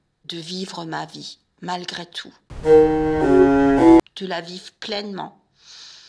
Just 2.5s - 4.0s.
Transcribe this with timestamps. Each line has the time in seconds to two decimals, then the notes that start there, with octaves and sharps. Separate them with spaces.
2.65 D#3 A#4
3.21 C#3 F#4
3.78 B2 E4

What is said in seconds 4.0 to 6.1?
de la vivre pleinement,